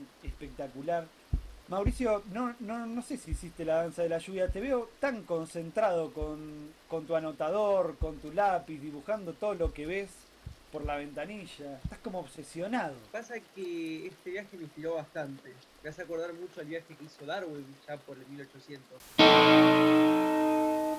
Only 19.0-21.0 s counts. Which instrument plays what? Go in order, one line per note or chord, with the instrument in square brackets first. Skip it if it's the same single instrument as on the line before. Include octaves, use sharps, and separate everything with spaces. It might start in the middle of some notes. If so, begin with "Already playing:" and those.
[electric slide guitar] D#4 A4